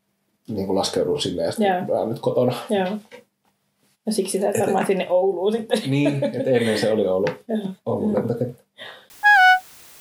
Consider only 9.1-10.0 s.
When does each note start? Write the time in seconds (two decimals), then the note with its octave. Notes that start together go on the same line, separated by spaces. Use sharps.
9.25 G#5
9.38 F#5